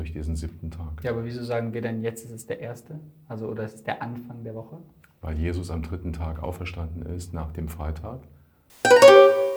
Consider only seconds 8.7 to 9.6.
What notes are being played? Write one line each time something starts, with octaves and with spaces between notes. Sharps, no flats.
G5
B4
A#5
C#5
G4